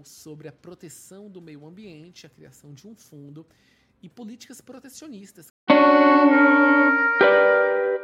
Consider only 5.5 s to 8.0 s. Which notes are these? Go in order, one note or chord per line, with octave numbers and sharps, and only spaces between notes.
C#4 D4 F#4
A#4
G4 B4 D5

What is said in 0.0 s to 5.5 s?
sobre a proteção do meio ambiente, a criação de um fundo e políticas protecionistas